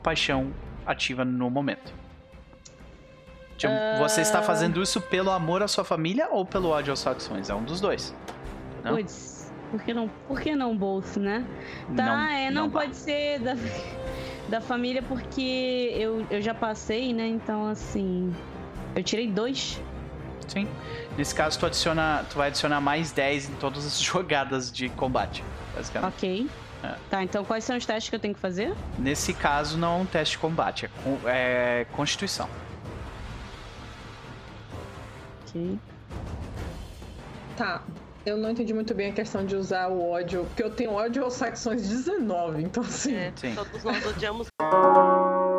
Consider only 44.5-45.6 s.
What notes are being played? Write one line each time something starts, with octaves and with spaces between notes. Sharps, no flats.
D#3
F#3
C#4
F#3